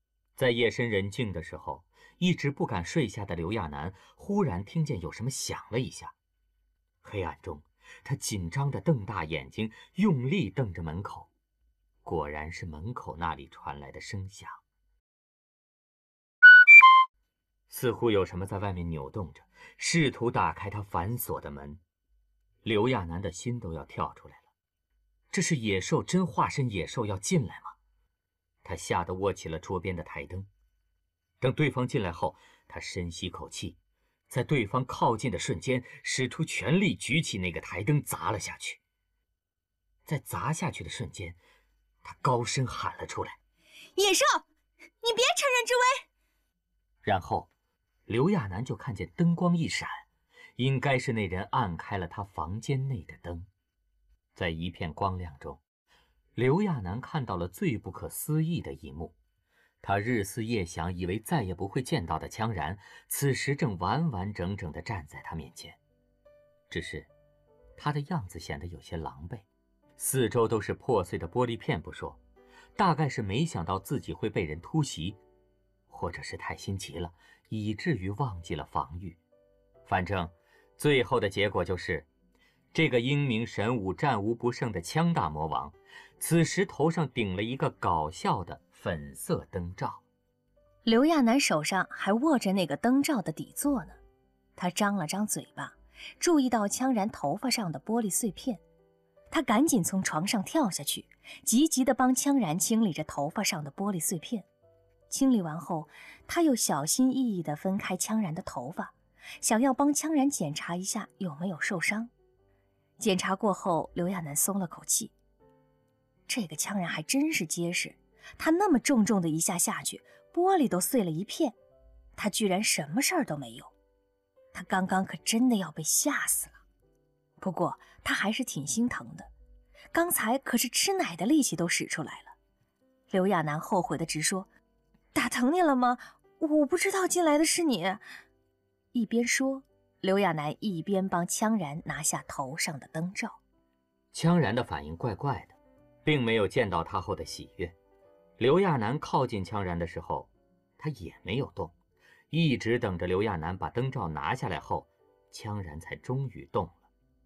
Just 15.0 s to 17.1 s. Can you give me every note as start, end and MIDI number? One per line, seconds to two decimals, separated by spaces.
16.43 16.62 90
16.67 16.79 98
16.82 17.01 84